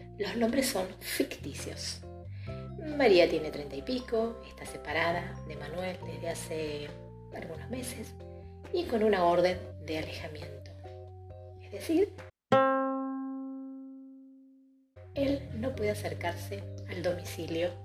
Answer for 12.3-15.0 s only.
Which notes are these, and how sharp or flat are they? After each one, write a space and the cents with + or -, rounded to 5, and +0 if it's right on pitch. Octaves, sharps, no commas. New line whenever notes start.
C4 +35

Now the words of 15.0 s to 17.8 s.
él no puede acercarse al domicilio